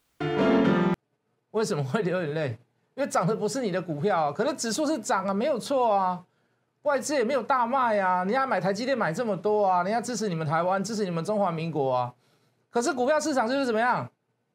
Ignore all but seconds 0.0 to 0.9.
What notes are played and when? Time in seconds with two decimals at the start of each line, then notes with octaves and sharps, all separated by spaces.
0.20 D3 F4
0.37 G3 A3 A#3 C4 C#4 F4
0.65 F3 G3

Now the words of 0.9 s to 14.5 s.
为什么会流眼泪？因为涨的不是你的股票，可是指数是涨啊，没有错啊，外资也没有大卖啊，人家买台积电买这么多啊，人家支持你们台湾，支持你们中华民国啊。可是股票市场就是怎么样，